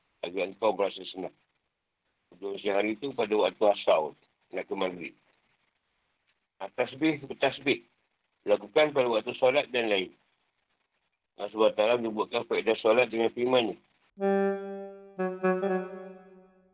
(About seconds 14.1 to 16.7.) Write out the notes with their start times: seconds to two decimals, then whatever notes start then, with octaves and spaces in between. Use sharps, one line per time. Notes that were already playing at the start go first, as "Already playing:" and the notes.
14.20 G3
15.19 F#3
15.44 F#3
15.62 G3
15.69 F#3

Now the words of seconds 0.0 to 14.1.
agar engkau berasa senang. Hujung siang hari itu pada waktu asal nak ke maghrib. Tasbih bertasbih. Lakukan pada waktu solat dan lain. Allah SWT menyebutkan faedah solat dengan firmannya.